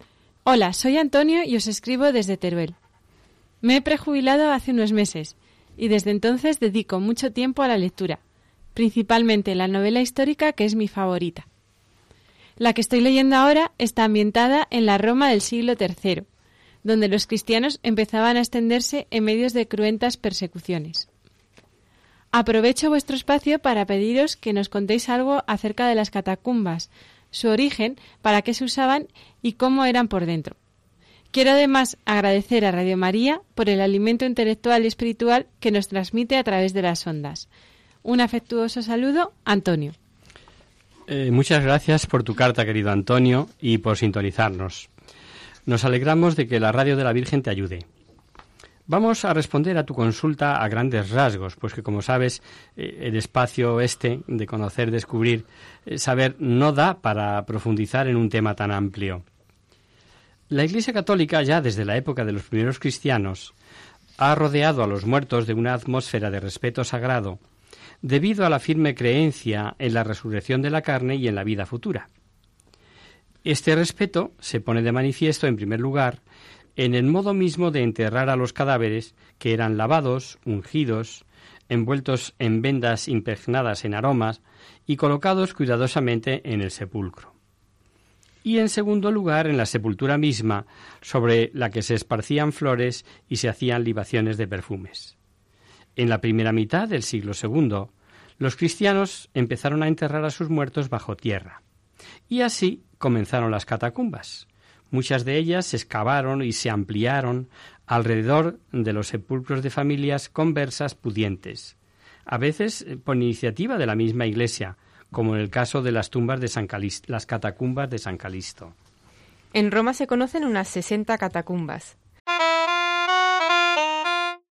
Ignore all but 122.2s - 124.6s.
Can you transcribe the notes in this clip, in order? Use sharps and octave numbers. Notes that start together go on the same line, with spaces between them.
F4
E4
F4
F#4
E4
F4
D#4
F4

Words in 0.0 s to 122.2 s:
Hola, soy Antonio y os escribo desde Teruel. Me he prejubilado hace unos meses y desde entonces dedico mucho tiempo a la lectura, principalmente la novela histórica que es mi favorita. La que estoy leyendo ahora está ambientada en la Roma del siglo III, donde los cristianos empezaban a extenderse en medios de cruentas persecuciones. Aprovecho vuestro espacio para pediros que nos contéis algo acerca de las catacumbas, su origen, para qué se usaban y cómo eran por dentro. Quiero además agradecer a Radio María por el alimento intelectual y espiritual que nos transmite a través de las ondas. Un afectuoso saludo, Antonio. Eh, muchas gracias por tu carta, querido Antonio, y por sintonizarnos. Nos alegramos de que la radio de la Virgen te ayude. Vamos a responder a tu consulta a grandes rasgos, pues que como sabes, eh, el espacio este de conocer, descubrir, eh, saber no da para profundizar en un tema tan amplio. La Iglesia Católica, ya desde la época de los primeros cristianos, ha rodeado a los muertos de una atmósfera de respeto sagrado, debido a la firme creencia en la resurrección de la carne y en la vida futura. Este respeto se pone de manifiesto, en primer lugar, en el modo mismo de enterrar a los cadáveres, que eran lavados, ungidos, envueltos en vendas impregnadas en aromas y colocados cuidadosamente en el sepulcro y en segundo lugar en la sepultura misma, sobre la que se esparcían flores y se hacían libaciones de perfumes. En la primera mitad del siglo II, los cristianos empezaron a enterrar a sus muertos bajo tierra. Y así comenzaron las catacumbas. Muchas de ellas se excavaron y se ampliaron alrededor de los sepulcros de familias conversas pudientes, a veces eh, por iniciativa de la misma Iglesia, como en el caso de las tumbas de San Calisto, las catacumbas de San Calisto. En Roma se conocen unas 60 catacumbas.